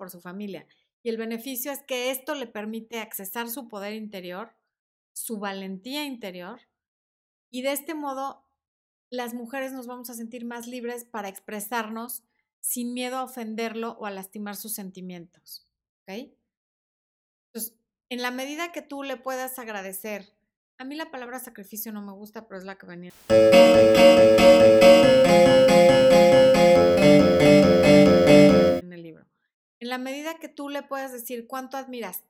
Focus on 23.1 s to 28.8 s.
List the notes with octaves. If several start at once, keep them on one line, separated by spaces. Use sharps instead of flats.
A2
F#3 A#3 D#4
A2
F#3 A#3 D#4
A2
F#3 A#3 D#4
A2
F#3 A#3 D#4
C3
F3 G#3
C3
F3 G#3
C3
F3 G#3
C3
F3 G#3
F2
D3 G3
F2
D3
G3
F2
D3 G3
F2
D3 G3
F2